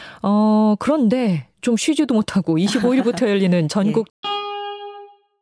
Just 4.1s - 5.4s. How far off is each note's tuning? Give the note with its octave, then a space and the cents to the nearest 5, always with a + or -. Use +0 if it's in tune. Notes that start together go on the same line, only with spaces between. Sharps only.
G#4 -25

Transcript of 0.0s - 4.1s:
어, 그런데 좀 쉬지도 못하고 25일부터 열리는 전국 예.